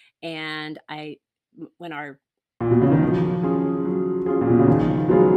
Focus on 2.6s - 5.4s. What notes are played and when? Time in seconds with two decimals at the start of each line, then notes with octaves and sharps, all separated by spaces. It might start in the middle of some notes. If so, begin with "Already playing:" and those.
2.61 A#2
2.71 B2
2.82 C#3
2.91 D#3
3.01 F3 F#3
3.43 C#4 F4 G#4
3.85 F#3
4.26 C#4 F4 G#4
4.41 A#2
4.50 B2
4.59 C#3
4.67 D#3 F3
5.09 F#3 G#3 B3 F4 G#4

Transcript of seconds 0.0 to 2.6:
and I when our